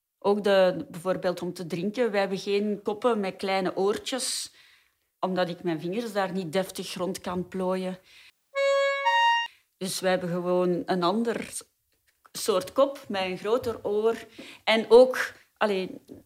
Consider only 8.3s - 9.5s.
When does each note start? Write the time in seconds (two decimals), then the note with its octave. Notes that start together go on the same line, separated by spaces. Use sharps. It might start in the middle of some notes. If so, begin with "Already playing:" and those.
8.56 C#5
9.05 A#5